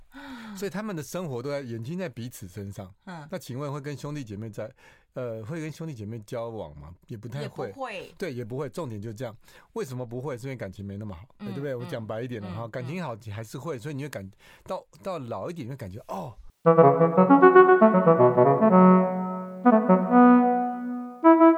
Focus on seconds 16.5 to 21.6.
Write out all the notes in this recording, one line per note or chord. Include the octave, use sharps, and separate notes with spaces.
E3
E3
C#3
E3
F#3
C#4
F#4
F#4
F#4
A3
F#3
E3
B2
B2
C#3
A3
F#3
B3
A3
F#3
B3
E4
E4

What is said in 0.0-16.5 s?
所以他们的生活都在眼睛在彼此身上。嗯，那请问会跟兄弟姐妹在，呃，会跟兄弟姐妹交往吗？也不太会。会。对，也不会。重点就这样。为什么不会？是因为感情没那么好，对不对？我讲白一点了哈，感情好还是会，所以你会感到到老一点，会感觉哦，